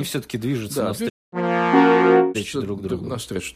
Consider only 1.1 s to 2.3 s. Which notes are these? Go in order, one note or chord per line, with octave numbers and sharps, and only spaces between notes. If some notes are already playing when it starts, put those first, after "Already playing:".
F3 A#3
C#4 F#4 A#4